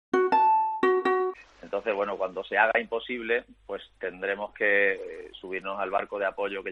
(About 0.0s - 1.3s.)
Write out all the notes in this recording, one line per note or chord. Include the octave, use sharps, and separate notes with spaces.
F#4
A5
F#4
F#4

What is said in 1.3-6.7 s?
Entonces, bueno, cuando se haga imposible, pues tendremos que subirnos al barco de apoyo que